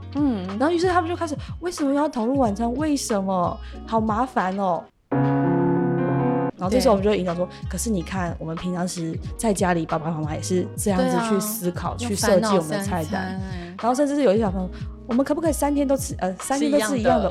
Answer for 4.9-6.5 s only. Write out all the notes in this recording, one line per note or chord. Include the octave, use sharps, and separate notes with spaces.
C#3 B3
F3
C#3 B3
C4
C#3
B3